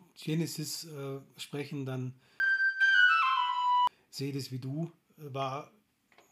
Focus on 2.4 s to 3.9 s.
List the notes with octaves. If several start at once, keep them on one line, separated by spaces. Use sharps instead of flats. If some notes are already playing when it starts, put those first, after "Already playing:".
Already playing: G6
G6
F#6
E6
C6
B5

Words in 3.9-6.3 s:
sehe ich das wie du. Äh, war